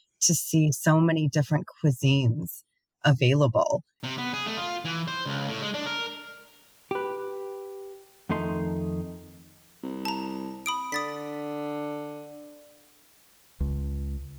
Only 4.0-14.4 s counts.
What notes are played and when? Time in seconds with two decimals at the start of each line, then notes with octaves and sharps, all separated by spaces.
4.03 C3
4.18 B3
4.34 G#4
4.46 A3
4.57 F4
4.85 E3
5.08 C5
5.26 C#2
5.48 A2
5.62 G#3
5.74 D4
5.86 A#4
6.91 G4 B4
8.29 F2 D#3 A3 D#4 C6
9.83 C2
10.05 A5 A#5
10.66 B5 D#6 D7
10.92 D3 D#6 A6 B6
13.60 C#2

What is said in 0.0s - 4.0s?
to see so many different cuisines available